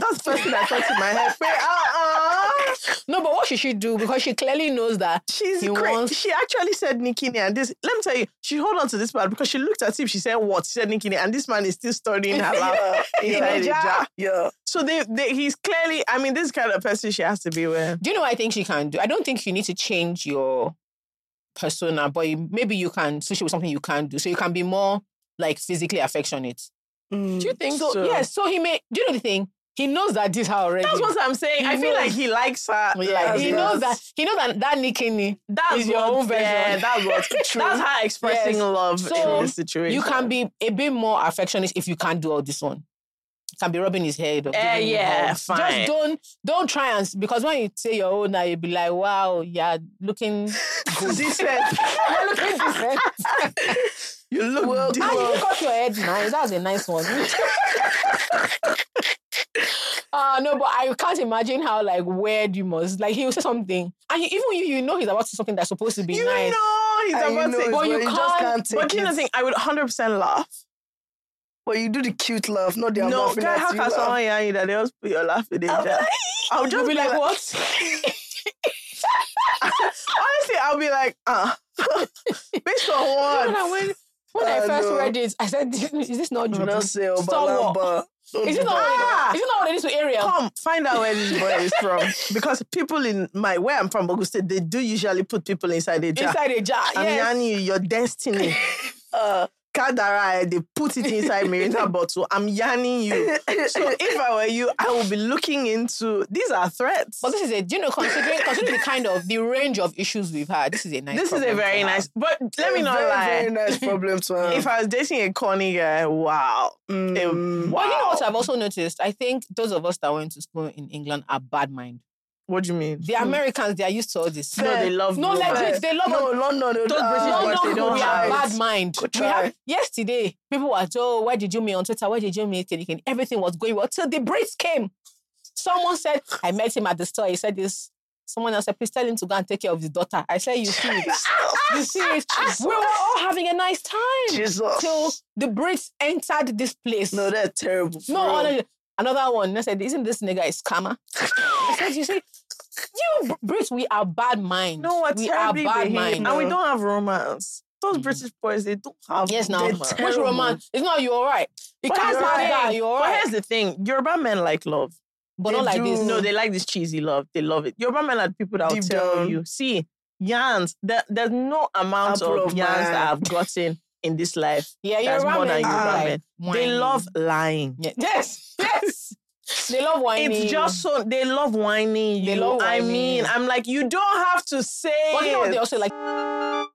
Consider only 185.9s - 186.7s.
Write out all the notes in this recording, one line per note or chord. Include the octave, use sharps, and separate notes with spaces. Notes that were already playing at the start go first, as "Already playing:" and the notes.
Already playing: D4 G#4
F#6
F6
F6
D6